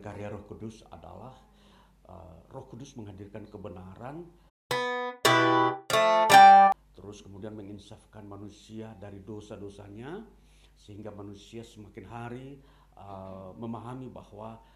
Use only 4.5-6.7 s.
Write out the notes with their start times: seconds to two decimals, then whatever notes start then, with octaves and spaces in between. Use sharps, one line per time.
4.71 B3
5.25 B2 E4 G4 B4
5.90 F3 A3
6.30 G3 D5 G5